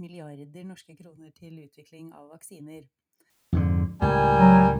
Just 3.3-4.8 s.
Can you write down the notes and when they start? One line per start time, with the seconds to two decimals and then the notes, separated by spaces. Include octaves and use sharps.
3.53 F2 G#2 D3
4.02 C#2 A2 G3 A#4 G#5
4.37 F#3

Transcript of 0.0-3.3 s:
milliarder norske kroner til utvikling av vaksiner.